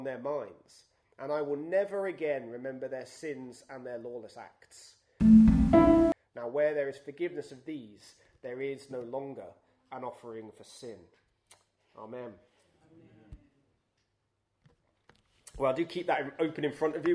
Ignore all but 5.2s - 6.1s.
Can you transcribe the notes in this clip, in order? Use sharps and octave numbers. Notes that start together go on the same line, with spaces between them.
A3
C4
D4 E4